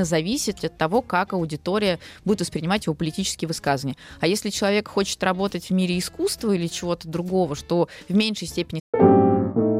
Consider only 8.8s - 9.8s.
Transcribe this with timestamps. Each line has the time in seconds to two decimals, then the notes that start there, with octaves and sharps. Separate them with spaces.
8.94 A4
8.99 A1 G2 F#3 C4 G4
9.56 A2 A3 D#4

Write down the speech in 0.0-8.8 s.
зависеть от того, как аудитория будет воспринимать его политические высказывания. А если человек хочет работать в мире искусства или чего-то другого, что в меньшей степени